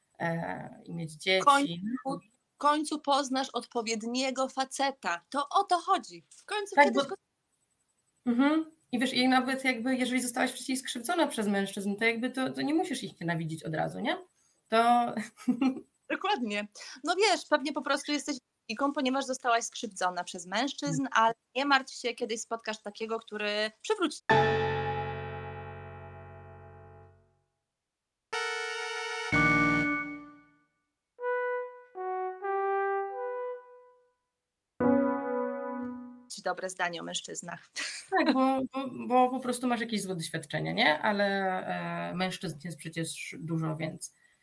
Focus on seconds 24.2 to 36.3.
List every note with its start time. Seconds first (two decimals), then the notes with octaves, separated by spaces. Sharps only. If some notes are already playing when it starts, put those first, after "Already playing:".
24.29 F#1 A3 A4 G#5 A5 A6
28.33 A4 A#4 F#5
29.32 A#1 D#3 D4 D6 F#6 C#7
31.21 B4
31.96 F#4
32.43 G4
33.12 B4
34.80 B3 C#4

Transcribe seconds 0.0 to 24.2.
e, i mieć dzieci. końcu- W końcu poznasz odpowiedniego faceta. To o to chodzi. W końcu Tak, kiedyś bo- go... Mhm. I wiesz, i nawet jakby, jeżeli zostałaś wcześniej skrzywdzona przez mężczyzn, to jakby to, to nie musisz ich nienawidzić od razu, nie? To Dokładnie. No wiesz, pewnie po prostu jesteś iką, ponieważ zostałaś skrzywdzona przez mężczyzn, ale nie martw się, kiedyś spotkasz takiego, który przywróci